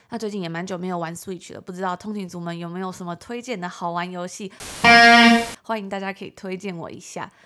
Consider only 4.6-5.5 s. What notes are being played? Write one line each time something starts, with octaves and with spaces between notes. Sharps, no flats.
A#3